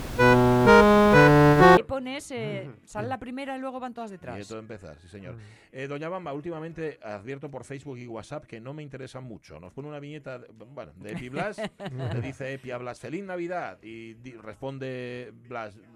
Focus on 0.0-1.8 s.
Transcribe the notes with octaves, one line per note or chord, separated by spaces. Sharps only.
B2 B4
G#3 A#4
D3 B4
F3 F#4